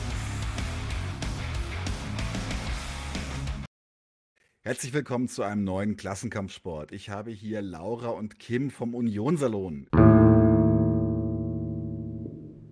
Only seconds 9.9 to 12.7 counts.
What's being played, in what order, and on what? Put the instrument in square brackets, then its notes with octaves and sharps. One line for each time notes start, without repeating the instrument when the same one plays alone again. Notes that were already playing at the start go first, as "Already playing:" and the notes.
[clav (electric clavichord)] D#2 A2